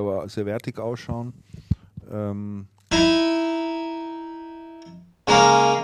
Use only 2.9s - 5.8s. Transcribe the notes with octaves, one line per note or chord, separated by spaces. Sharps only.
D#4 E4 E5
C#3 G#3 A#3 A#4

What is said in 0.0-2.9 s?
aber sehr wertig ausschauen. Ähm,